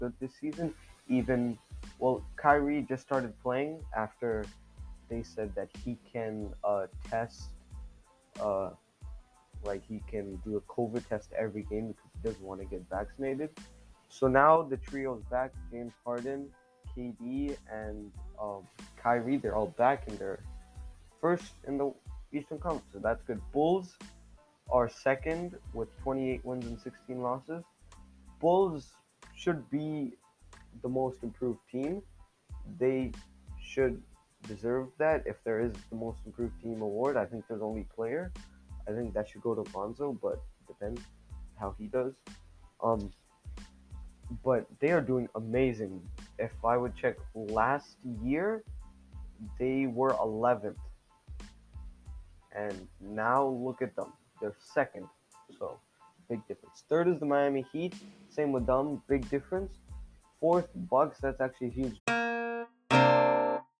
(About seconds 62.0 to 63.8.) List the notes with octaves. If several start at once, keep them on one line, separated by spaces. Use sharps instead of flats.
A#3
C3 A#3 D4 C5